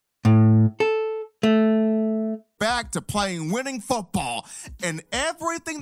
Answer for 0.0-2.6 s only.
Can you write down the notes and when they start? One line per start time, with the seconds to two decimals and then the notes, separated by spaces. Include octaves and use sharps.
0.25 A2
0.80 A4
1.43 A3